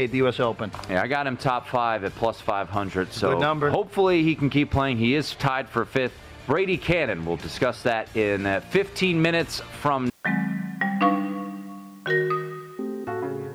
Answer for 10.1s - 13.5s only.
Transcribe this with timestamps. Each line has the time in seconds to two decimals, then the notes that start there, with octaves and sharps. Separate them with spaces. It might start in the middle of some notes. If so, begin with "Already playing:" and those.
10.25 D#3 F#3 G#3 C4
10.81 G3
11.01 D4 D#4 B4 F5 C#6
12.06 D#3 F#4 A#4 A#6
12.30 D#6
12.79 A3 C4 G4
13.07 A2 F#4 A4 F5
13.22 C#3